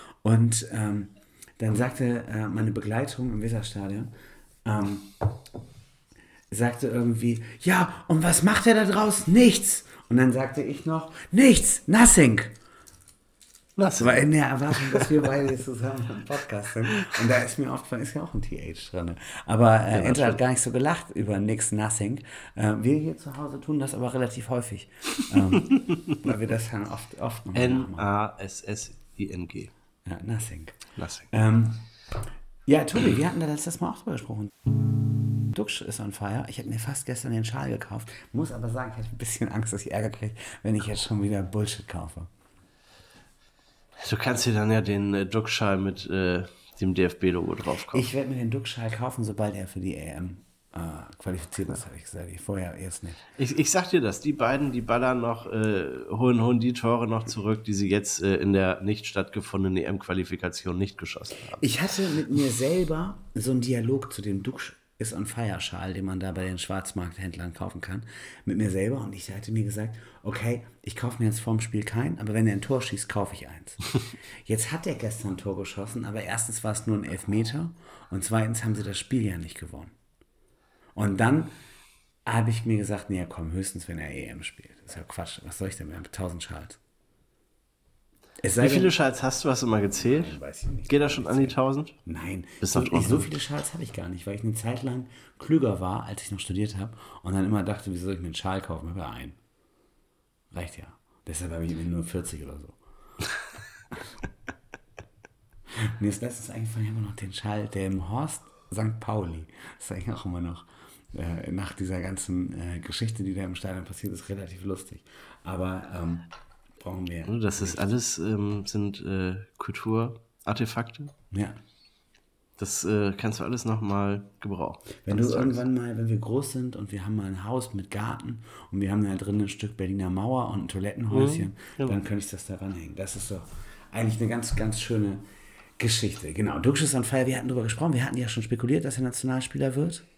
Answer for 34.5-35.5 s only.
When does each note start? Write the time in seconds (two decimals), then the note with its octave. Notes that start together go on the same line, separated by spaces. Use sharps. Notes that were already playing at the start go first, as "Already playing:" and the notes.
34.66 A2 C#3